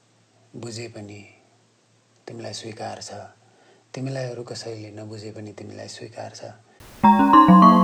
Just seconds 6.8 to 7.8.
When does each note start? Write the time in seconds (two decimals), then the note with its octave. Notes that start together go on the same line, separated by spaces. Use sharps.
7.04 G#3 A#5
7.19 C#4
7.33 D#4 C6
7.48 F#3
7.62 A#3 C#6